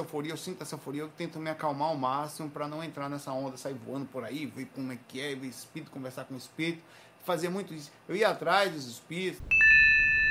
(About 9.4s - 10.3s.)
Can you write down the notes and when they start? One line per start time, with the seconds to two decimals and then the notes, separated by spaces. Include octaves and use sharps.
9.51 E7
9.61 A6
9.70 D#7